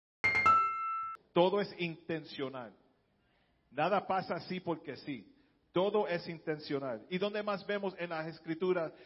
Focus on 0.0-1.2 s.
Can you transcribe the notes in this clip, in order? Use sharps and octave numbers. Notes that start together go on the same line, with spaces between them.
C7
C7
E6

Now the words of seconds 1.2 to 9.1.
todo es intencional. Nada pasa así porque sí. Todo es intencional. ¿Y dónde más vemos en las escrituras